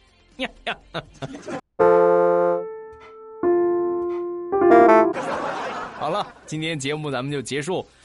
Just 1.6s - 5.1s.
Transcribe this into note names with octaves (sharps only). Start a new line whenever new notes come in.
F3 A4
F4
G4
F4
A#3 E4
F4
A3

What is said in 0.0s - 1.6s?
呀呀，